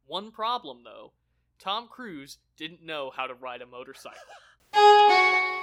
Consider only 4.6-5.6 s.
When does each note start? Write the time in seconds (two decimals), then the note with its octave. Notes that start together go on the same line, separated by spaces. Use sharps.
4.74 G#4
5.09 F#4